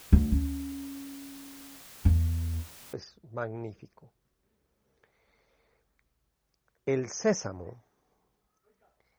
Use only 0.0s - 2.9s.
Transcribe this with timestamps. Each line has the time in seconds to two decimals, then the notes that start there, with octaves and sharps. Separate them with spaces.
0.13 D2
0.32 C#4
2.05 E2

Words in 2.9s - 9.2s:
es magnífico. El sésamo,